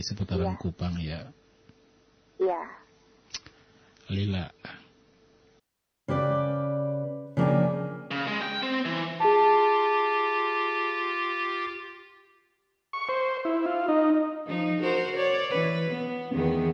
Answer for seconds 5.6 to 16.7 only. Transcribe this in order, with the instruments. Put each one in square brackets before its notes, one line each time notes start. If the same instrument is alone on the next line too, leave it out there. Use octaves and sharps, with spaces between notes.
[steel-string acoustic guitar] C#3 G4 B4 D5
C#3 F3 A#3 D4 G5 G#5
[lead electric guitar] C#3
G#3
G5
C4
E3
[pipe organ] F4 G4 [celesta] G#4 A5
[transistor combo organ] C#6
C5
E4
F4
D#4
[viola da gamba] F3 D#4
F#4 A#4 C5
C#5 D5
E3 B4
B3
E2 D#3 B3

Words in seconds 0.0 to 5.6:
seputaran Iya. Kupang ya. Ya, Lila